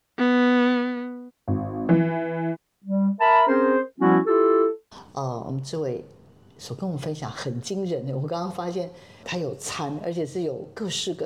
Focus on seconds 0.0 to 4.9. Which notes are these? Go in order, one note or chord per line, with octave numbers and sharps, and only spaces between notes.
B3
G#1
E3
G3
A#4 E5 A5 B5
C4 C#4 G#4 A#4 C5
F3 G3 B3 C#4 E4 F#4
E4 F4 G4 A4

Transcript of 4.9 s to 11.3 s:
呃我们这位。所跟我们分享很惊人的，我刚刚发现他有餐，而且是有各式各。